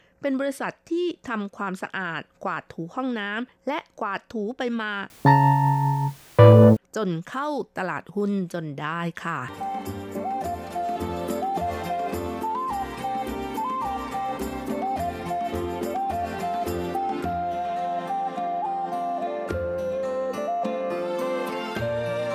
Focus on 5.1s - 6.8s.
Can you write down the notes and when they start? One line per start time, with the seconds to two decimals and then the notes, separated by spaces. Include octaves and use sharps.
5.25 C#3 A5 A#5
6.39 A2 B4 D5